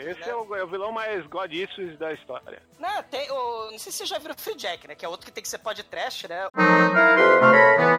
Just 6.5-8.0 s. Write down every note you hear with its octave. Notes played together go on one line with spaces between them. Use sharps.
D#3 F3 F#3 A3 C4 D#4
E4 A#4 F5
F2 G4 B4 C6
C3 A3 F5
A4 A#4 C#5 B5
E3 B3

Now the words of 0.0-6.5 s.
Esse né? é o, é o vilão mais God issues da história. Não, tem o. Não sei se vocês já viram o Free Jack, né? Que é outro que tem que ser podcast, né?